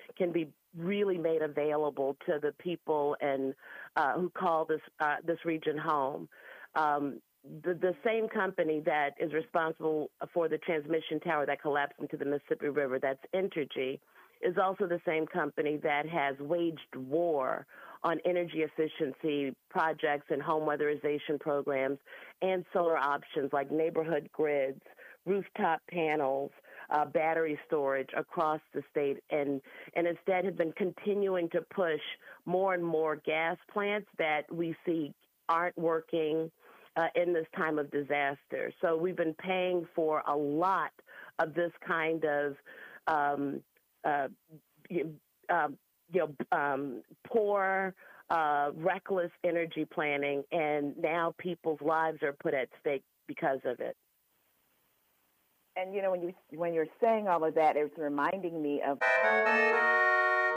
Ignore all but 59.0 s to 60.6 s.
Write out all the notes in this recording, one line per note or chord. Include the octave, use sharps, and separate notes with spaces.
B4 C5 D#5 E5 G5 A5
A3 C#5 F#5
A#3 A4 D#5 G#5 A5 E6
F#4 A#4 D#5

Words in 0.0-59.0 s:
can be really made available to the people and uh, who call this uh, this region home. Um, the, the same company that is responsible for the transmission tower that collapsed into the Mississippi River, that's Entergy, is also the same company that has waged war on energy efficiency projects and home weatherization programs and solar options like neighborhood grids, rooftop panels, uh, battery storage across the state, and and instead have been continuing to push more and more gas plants that we see aren't working uh, in this time of disaster. So we've been paying for a lot of this kind of um, uh, uh, you know, um, poor, uh, reckless energy planning, and now people's lives are put at stake because of it. And you know, when you when you're saying all of that, it's reminding me of